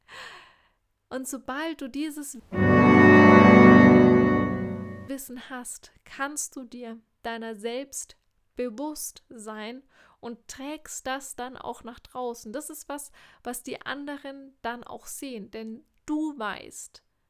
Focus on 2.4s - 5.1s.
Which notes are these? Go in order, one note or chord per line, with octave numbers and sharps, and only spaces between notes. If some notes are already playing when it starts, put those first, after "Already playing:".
D2 G2 B2 F#3 F#4